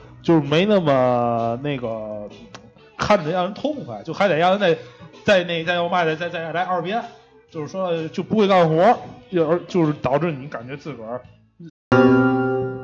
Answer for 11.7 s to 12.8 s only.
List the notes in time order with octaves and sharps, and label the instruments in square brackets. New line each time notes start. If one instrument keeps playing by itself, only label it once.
[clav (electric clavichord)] B2 [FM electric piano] C4 G4 F6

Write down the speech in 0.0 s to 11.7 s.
就是没那么那个看着让人痛快，就还得让人再再那再要嘛再再再来二遍，就是说就不会干活，就就是导致你感觉自个儿